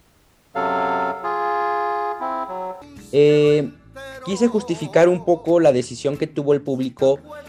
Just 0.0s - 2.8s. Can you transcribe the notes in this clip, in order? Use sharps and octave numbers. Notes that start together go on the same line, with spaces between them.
F#2 C3 F#3 A4 F5
F4 G#4
C4 E4
F#3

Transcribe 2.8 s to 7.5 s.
eh, quise justificar un poco la decisión que tuvo el público